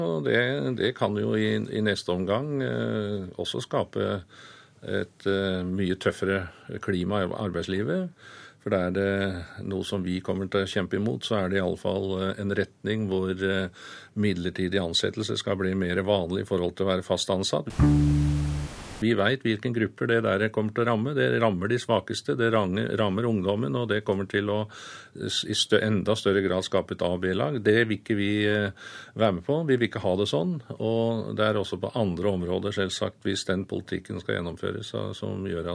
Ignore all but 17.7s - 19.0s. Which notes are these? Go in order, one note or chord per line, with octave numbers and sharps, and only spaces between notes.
D2 D3 D4